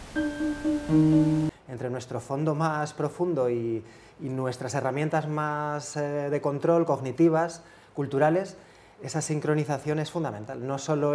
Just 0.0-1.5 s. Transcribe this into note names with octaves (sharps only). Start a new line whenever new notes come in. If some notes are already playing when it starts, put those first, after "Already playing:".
D4 G6
D4
D4
D#3
D4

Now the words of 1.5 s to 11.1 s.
entre nuestro fondo más profundo y, nuestras herramientas más eh, de control, cognitivas, culturales, esa sincronización es fundamental. No solo